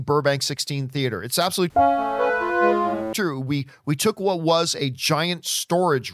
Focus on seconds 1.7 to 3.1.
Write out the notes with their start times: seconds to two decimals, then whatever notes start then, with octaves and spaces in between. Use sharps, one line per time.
1.76 C#4 F5
1.98 A3
2.19 B4
2.41 F4
2.62 G#3
2.84 A2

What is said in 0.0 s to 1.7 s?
Burbank 16 Theater. It's absolutely